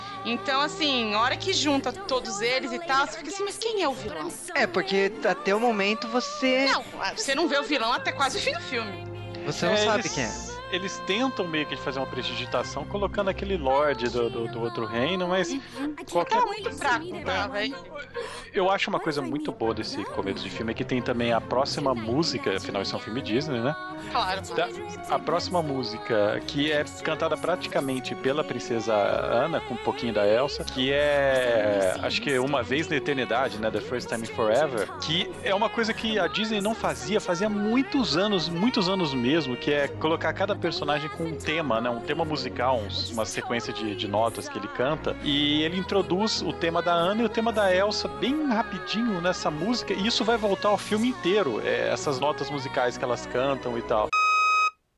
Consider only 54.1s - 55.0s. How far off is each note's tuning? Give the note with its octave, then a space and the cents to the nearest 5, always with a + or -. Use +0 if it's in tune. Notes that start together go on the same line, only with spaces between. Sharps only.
D#6 +25